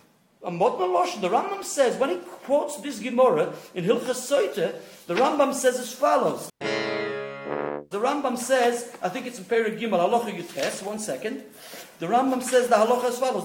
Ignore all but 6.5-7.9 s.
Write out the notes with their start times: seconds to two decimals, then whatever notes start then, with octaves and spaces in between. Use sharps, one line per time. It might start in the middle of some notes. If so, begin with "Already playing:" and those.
6.61 A2 C#3 G#3
7.45 D2